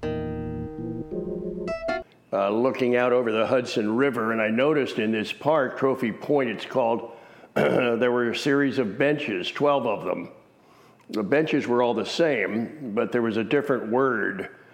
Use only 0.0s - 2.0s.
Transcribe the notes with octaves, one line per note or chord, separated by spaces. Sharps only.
E2 A#2 D#3
A#2 E3
F3 F#3 G#3
E5
F4 F#4 F5